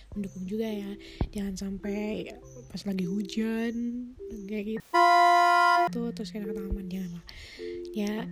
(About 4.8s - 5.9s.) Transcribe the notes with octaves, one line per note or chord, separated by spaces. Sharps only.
F4 B5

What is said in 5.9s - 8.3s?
gitu terus kita ke taman jangan lah. Ya